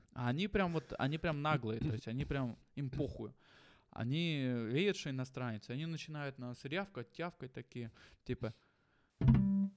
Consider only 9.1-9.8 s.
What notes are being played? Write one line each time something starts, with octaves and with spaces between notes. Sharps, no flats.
C3
A#3
G3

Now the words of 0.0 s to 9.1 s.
А они прям вот, они прям наглые, то есть они прям, им похуй. Они видят, что иностранец, они начинают нас рявкать, тявкать такие, типа,